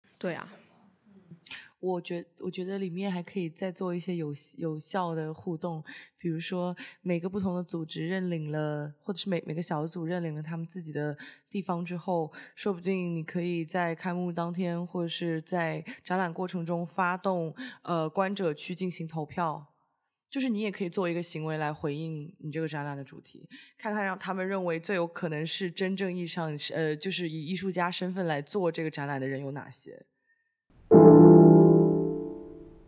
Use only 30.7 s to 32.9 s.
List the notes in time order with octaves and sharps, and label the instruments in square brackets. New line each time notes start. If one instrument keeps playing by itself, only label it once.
[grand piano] E3 G3 D4 F4 A4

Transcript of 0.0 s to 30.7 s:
对啊，我觉我觉得里面还可以再做一些有有效的互动，比如说每个不同的组织认领了，或者是每每个小组认领了他们自己的地方之后，说不定你可以在开幕当天或者是在展览过程中发动呃观者去进行投票。就是你也可以做一个行为来回应你这个展览的主题，看看让他们认为最有可能是真正意义上呃，就是以艺术家身份来做这个展览的人有哪些。